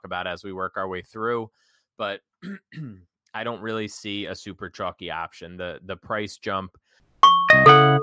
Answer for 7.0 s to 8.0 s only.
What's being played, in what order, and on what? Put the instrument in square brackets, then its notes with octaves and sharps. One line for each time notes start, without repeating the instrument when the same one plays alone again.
[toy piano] C#6
[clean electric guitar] C2 D#5
[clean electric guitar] C#3 E4 F#5 [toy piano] A4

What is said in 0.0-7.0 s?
about as we work our way through. But I don't really see a super chalky option. The the price jump